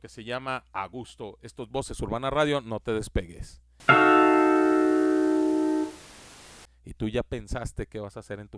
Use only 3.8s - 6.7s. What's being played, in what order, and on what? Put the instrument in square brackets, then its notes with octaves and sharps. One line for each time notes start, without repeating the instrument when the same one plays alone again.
[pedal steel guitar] D#4 F#4 A4 E5 F5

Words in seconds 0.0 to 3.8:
que se llama a gusto, estos voces Urbana Radio, no te despegues.